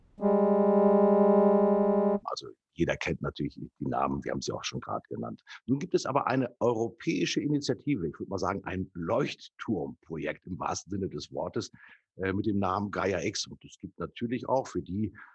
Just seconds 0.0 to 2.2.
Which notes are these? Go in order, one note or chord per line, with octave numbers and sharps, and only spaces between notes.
G3 G#3